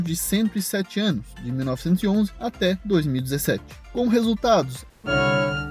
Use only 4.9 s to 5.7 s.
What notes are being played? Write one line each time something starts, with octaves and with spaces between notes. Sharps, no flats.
C2 D3 E4 C#5 F6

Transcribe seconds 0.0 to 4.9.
de 107 anos, de 1911 até 2017. Com resultados,